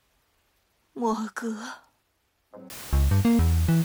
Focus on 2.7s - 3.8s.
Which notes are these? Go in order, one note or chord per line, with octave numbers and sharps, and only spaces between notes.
C#2
G2
A#3
E2
E3